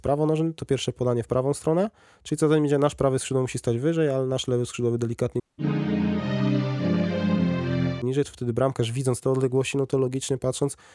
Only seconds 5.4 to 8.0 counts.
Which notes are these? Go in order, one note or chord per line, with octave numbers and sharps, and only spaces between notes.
F2 D3 G#3 D#4
C3 G3 D4 D#5
D5
G2 F3 G#3 D5
C5
F2 C3 F3 C5
D5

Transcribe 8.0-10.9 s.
niżej, to wtedy bramkarz widząc te odległości, no to logicznie patrząc,